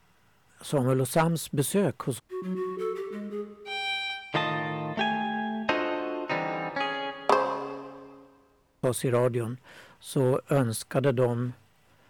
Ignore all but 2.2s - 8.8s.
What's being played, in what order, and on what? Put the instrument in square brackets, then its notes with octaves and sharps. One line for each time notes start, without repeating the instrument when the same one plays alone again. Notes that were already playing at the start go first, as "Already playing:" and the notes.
[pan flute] F#4
F#3
F#4
A4
G4
G#3
G#4
[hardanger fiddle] G5
[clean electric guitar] A2 D#3 F4 D#5 A5
A3 G4 G#5
D4 F4 F#4 A4 C5 D#5
D3 E3 G3 C4 D#4
C#4 G#4
[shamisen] C#3 C5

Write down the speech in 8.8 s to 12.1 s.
oss i radion så önskade de